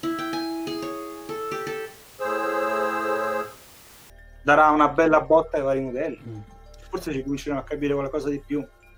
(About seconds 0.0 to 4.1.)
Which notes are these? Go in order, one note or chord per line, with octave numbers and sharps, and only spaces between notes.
E4
G5
G#5
G#4
C#5
A4
G4
A4
A2 G#4 C5 E6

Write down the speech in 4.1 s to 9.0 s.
darà una bella botta ai vari modelli. Mm. Forse ci cominceremo a capire qualcosa di più.